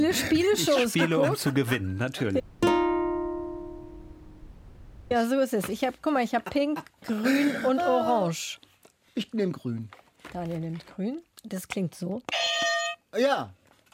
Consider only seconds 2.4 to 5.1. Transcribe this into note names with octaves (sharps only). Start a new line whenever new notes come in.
D#4 F4